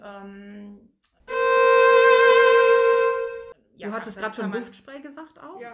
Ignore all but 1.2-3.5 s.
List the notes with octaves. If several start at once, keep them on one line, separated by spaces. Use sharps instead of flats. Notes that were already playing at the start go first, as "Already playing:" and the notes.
A#4 C5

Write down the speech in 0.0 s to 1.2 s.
ähm,